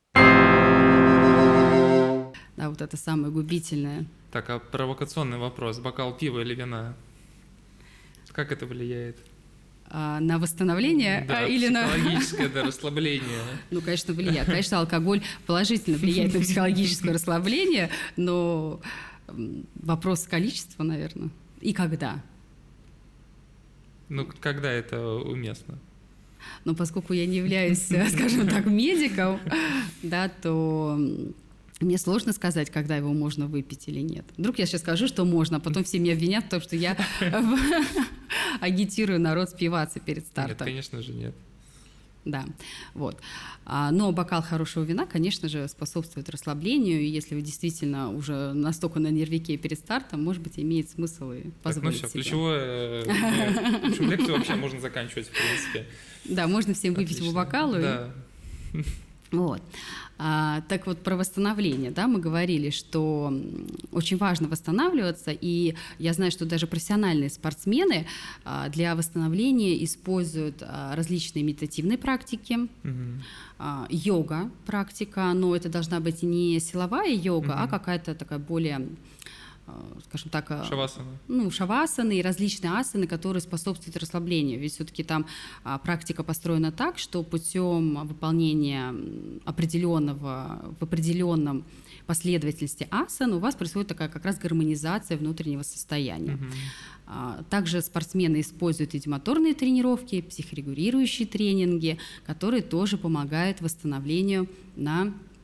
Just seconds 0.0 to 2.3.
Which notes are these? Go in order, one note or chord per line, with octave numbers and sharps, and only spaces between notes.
A1 C3 F3 C4 C7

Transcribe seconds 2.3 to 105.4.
да, вот это самое губительное. Так, а провокационный вопрос, бокал пива или вина, как это влияет? А, на восстановление да, а, или на психологическое да, расслабление. Ну, конечно, влияет. Конечно, алкоголь положительно влияет на психологическое расслабление, но вопрос количества, наверное, и когда. Ну, когда это уместно? Но поскольку я не являюсь, скажем так, медиком, да, то мне сложно сказать, когда его можно выпить или нет. Вдруг я сейчас скажу, что можно, а потом все меня обвинят в том, что я агитирую народ спиваться перед стартом. Нет, конечно же, нет. Да, вот. А, но бокал хорошего вина, конечно же, способствует расслаблению, и если вы действительно уже настолько на нервике перед стартом, может быть, имеет смысл и позволить так, ну все, себе. ключевое, э, общем, лекцию вообще можно заканчивать, в принципе. Да, можно всем выпить по бокалу. Да. Вот. А, так вот, про восстановление, да, мы говорили, что очень важно восстанавливаться, и я знаю, что даже профессиональные спортсмены а, для восстановления используют а, различные медитативные практики, угу. а, йога практика, но это должна быть не силовая йога, угу. а какая-то такая более скажем так, э, шавасаны. ну, шавасаны и различные асаны, которые способствуют расслаблению. Ведь все-таки там а, практика построена так, что путем выполнения определенного, в определенном последовательности асан у вас происходит такая как раз гармонизация внутреннего состояния. Угу. Также спортсмены используют идиомоторные тренировки, психорегулирующие тренинги, которые тоже помогают восстановлению на